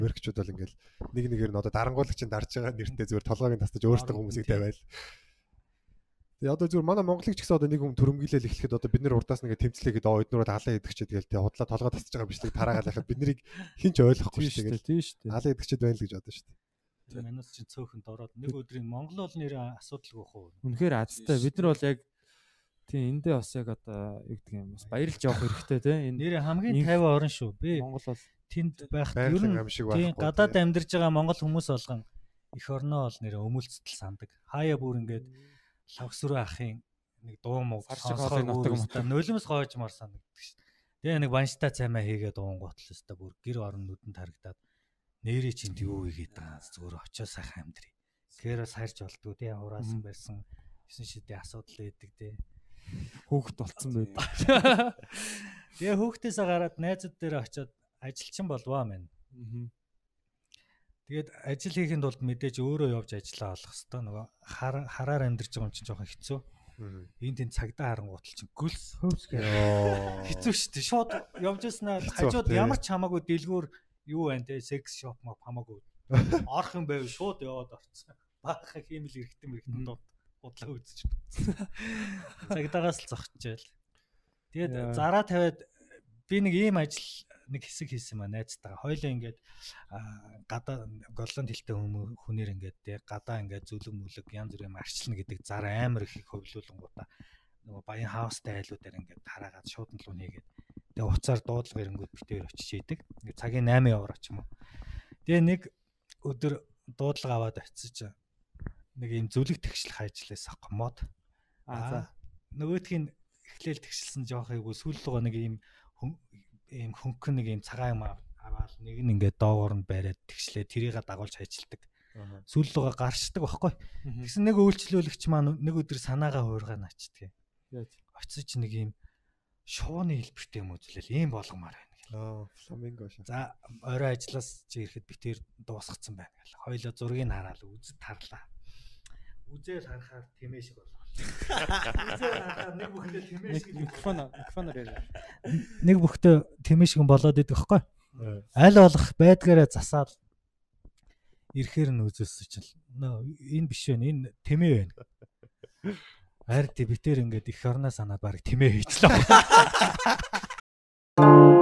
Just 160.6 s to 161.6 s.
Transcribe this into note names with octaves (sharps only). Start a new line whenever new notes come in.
D3 F3 G#3